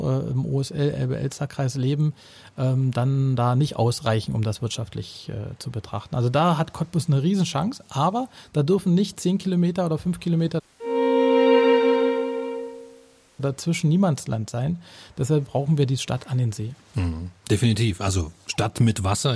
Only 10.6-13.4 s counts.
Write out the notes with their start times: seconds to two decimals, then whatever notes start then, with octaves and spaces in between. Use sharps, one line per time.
10.84 C4 A#4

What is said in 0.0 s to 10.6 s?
äh, im OSL, Elbe-Elster-Kreis leben, ähm, dann da nicht ausreichen, um das wirtschaftlich äh, zu betrachten. Also da hat Cottbus eine Riesenchance, aber da dürfen nicht zehn Kilometer oder fünf Kilometer